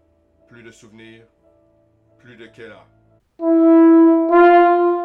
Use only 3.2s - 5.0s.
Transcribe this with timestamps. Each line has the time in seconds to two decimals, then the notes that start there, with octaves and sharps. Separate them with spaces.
3.42 E4
4.31 F4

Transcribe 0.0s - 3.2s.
plus de souvenirs, plus de Kella.